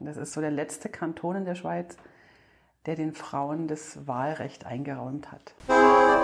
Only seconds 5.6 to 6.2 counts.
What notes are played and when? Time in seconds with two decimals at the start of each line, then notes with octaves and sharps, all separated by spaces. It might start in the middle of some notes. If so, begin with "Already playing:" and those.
5.69 C4 E4 G#4 C5
5.83 C#5
5.96 C5
6.08 D5